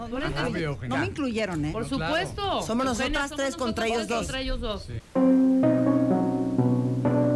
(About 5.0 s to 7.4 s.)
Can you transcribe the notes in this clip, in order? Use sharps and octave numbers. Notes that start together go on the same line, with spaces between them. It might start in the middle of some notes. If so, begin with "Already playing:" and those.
F#3 C4 C5
B2 D#4 D#5
C#4 C#5
F#3
B2
B2 D4 D5